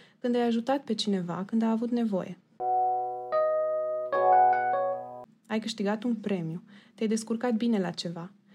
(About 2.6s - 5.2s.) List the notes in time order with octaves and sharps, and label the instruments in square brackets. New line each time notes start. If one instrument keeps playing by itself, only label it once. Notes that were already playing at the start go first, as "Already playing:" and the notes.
Already playing: [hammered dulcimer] B2 B3 F#4 B4
[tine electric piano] D#5
[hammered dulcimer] B2 B3 G#4 B4 [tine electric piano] C#5
[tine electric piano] F#5
F#5
C#5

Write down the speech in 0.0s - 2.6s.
când ai ajutat pe cineva când a avut nevoie.